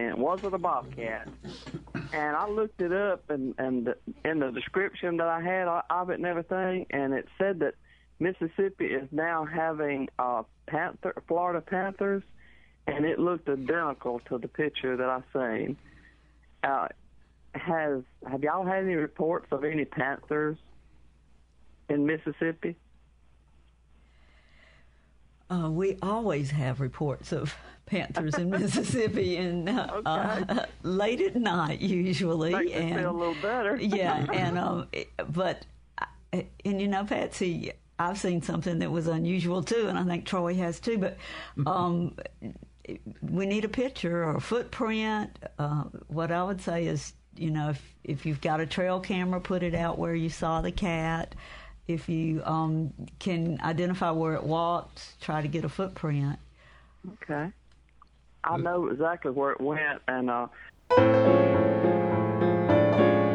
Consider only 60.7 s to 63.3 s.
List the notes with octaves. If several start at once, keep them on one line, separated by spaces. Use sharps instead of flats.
B4
A2 C4 C5
C5
F3 G#3 C#4 C#5
A2
F3 G#3
A2
F3 G#3
A2 D4 D5
D5
F3 G#3 C#4 C#5